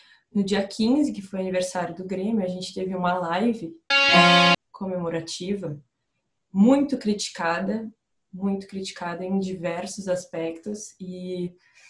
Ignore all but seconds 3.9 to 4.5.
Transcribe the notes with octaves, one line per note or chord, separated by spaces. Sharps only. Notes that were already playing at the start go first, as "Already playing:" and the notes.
Already playing: C#4
F3 F4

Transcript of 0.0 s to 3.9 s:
No dia 15, que foi aniversário do Grêmio, a gente teve uma live